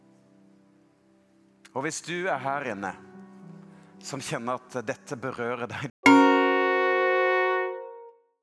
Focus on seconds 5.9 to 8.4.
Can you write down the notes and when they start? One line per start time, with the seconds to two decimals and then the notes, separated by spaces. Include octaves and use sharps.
6.06 C#4 F#4 A#4 C5